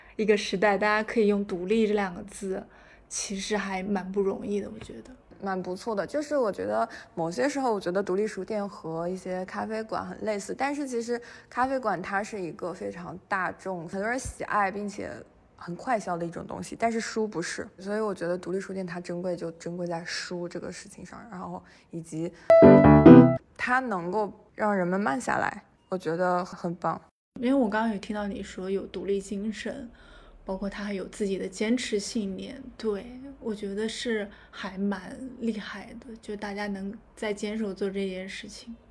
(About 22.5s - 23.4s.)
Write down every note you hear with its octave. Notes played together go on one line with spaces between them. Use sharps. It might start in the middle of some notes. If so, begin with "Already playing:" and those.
Already playing: E5
D3 G3 B3 D4
D2
C3 E3 B3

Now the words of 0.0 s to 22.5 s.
一个时代，大家可以用“独立”这两个字，其实还蛮不容易的，我觉得蛮不错的。就是我觉得某些时候，我觉得独立书店和一些咖啡馆很类似，但是其实咖啡馆它是一个非常大众、很多人喜爱并且很快销的一种东西，但是书不是。所以我觉得独立书店它珍贵就珍贵在书这个事情上，然后以及